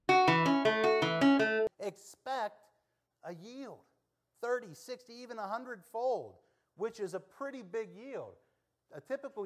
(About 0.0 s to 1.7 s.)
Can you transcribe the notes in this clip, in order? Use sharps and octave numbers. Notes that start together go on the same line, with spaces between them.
F#4
E3
C#4
A3
F#4
E3
C#4
A3